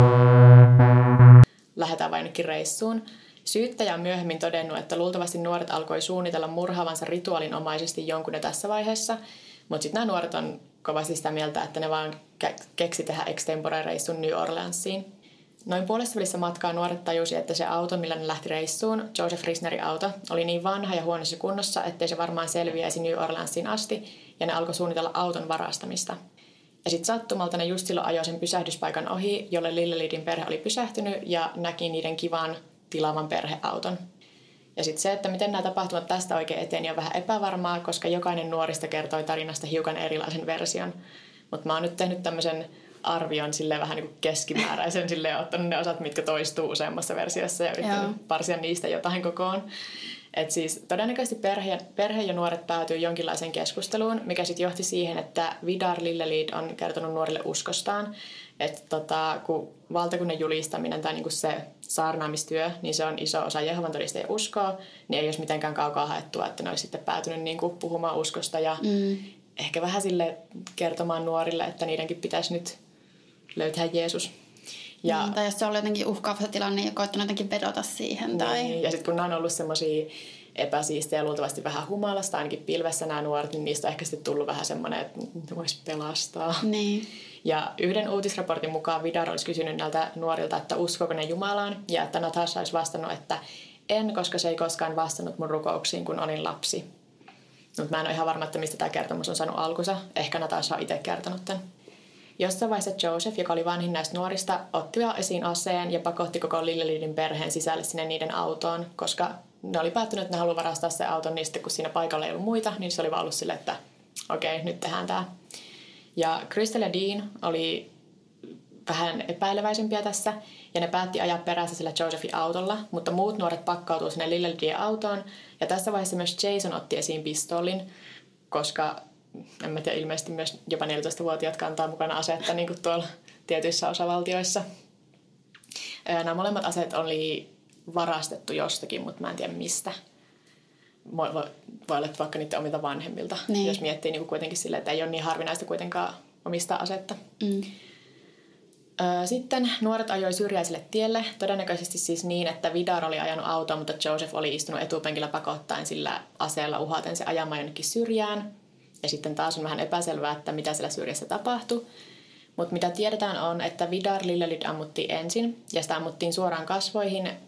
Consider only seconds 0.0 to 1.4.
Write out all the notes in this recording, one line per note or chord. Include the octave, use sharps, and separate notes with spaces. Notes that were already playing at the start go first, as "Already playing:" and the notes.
Already playing: B2
B2
B2